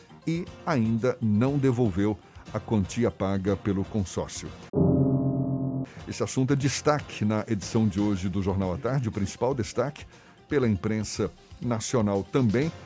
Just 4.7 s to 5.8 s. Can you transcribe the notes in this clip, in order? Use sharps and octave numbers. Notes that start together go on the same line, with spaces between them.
F1 F2 C#3 G3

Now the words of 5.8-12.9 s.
Esse assunto é destaque na edição de hoje do Jornal à Tarde, o principal destaque pela imprensa nacional também.